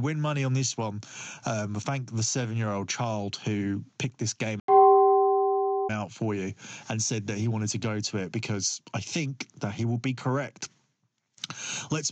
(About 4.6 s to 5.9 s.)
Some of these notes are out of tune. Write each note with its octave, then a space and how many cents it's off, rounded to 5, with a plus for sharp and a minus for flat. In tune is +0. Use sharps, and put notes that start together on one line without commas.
G4 +15 G5 -40 C6 -10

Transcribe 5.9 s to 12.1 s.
out for you and said that he wanted to go to it because I think that he will be correct. Let's